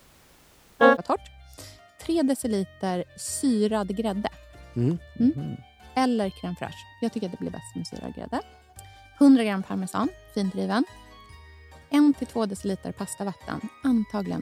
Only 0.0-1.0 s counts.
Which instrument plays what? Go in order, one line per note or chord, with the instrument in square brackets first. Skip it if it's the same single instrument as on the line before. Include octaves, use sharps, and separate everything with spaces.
[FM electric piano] A#3 C4 [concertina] C#4 C#5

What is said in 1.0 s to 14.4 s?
vara torrt. Tre deciliter syrad grädde Mm. eller crème fraîche. Jag tycker att det blir bäst med syrad grädde. 100 gram parmesan, fint riven. 1-2 deciliter pastavatten, antagligen